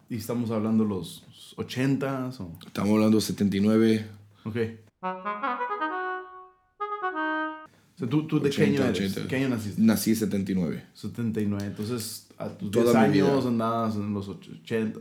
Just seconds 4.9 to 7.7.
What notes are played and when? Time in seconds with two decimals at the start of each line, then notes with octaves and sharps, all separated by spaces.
5.04 F#3
5.25 G#3
5.43 C#4
5.47 B3
5.59 B4
5.70 G#4
5.81 D#4
5.91 F#4
6.81 G#4
6.91 G#4
7.03 F#4
7.14 D#4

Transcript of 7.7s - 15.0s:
O sea, ¿tú, tú de qué 80, año eres? 80. ¿Qué año naciste? Nací 79. 79. Entonces, a tus Toda 10 mi años andabas en los 80.